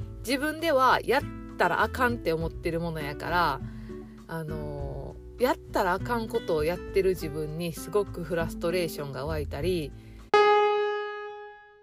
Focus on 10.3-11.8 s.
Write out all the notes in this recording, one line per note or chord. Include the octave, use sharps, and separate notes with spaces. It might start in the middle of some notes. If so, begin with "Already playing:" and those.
G#4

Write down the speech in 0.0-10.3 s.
自分ではやったらあかんって思ってるものやからあのー、やったらあかんことをやってる自分にすごくフラストレーションが湧いたり